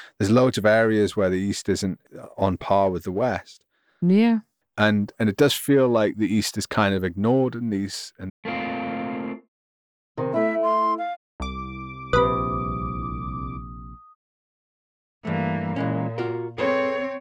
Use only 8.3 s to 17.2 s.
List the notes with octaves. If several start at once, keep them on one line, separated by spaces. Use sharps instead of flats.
A3 A#3 C4 F4
C3 D#3
A3 E4 E5
C6
F5
C2 D6
A#1 C3 B4 B5 D#6
G2 E3 A3 A#3
A#2 E3 G#3 C#4
F4 F#4 A#4
C4 G#4 A4 B4 C#5